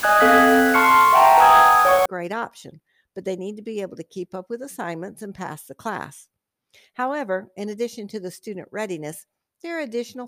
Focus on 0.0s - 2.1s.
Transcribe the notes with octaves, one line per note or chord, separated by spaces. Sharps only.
D#5 G#5 D#6 F#6 G#6
C4 A4 F5 F#6 G#6 B6
A5 C6 C#6 F6 C7 C#7
E5 F#5 G5 A5 A#5
B4 F#5 G#5 D#6 E6 G#6
C#5 F#5 C#6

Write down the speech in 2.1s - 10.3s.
great option, but they need to be able to keep up with assignments and pass the class. However, in addition to the student readiness, there are additional